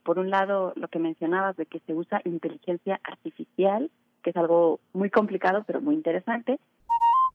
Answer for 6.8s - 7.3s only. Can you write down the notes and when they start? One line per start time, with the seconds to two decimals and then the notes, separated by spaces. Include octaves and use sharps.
6.90 A#5
7.01 A#5
7.13 C6